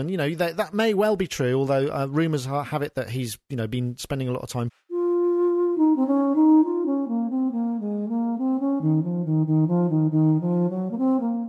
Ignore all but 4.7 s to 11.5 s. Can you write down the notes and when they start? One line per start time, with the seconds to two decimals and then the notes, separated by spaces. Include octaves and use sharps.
4.90 F4
5.78 D#4
5.96 C4
6.07 C#4
6.35 D#4
6.64 F4
6.86 C#4
7.08 A#3
7.30 C4
7.51 A#3
7.80 G#3
8.08 A#3
8.38 C4
8.60 C#4
8.81 D#3
9.03 F3
9.25 D#3
9.47 D#3
9.67 F3
9.89 D#3
10.11 D#3
10.41 F3
10.69 F#3
10.91 A#3
10.98 C4
11.20 A#3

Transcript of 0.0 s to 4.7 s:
And you know, that, that may well be true. Although uh, rumors have it that he's, you know, been spending a lot of time